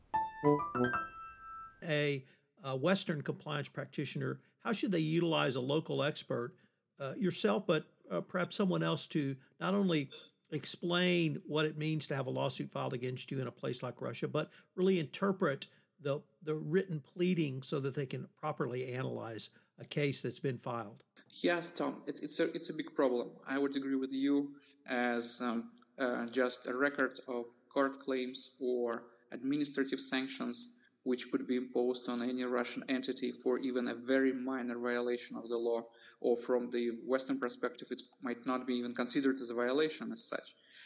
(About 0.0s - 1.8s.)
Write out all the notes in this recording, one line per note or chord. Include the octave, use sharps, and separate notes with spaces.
A5
D3 B5
D6
B2 E6
G6
E6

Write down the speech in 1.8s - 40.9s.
a, a Western compliance practitioner, how should they utilize a local expert, uh, yourself, but uh, perhaps someone else to not only explain what it means to have a lawsuit filed against you in a place like Russia, but really interpret the the written pleading so that they can properly analyze a case that's been filed. Yes, Tom, it, it's a it's a big problem. I would agree with you as um, uh, just a record of court claims or administrative sanctions which could be imposed on any Russian entity for even a very minor violation of the law, or from the Western perspective, it might not be even considered as a violation as such.